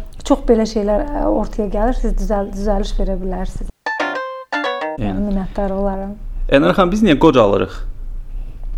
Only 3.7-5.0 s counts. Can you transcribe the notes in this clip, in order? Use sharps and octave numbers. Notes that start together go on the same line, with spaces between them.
A5
C3 F#3 D4 F4
C5
D4 F5 A5
B3 C#5
D#3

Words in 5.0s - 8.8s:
Yəni Yəni. minnətdar olaram. Elnur xanım, biz niyə qocalırıq?